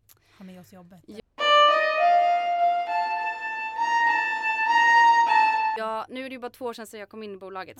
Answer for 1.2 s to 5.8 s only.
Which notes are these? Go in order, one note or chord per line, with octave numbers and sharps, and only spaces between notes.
D5
D#5
F5
F5
A5
A5
A#5
A5
A#5
A5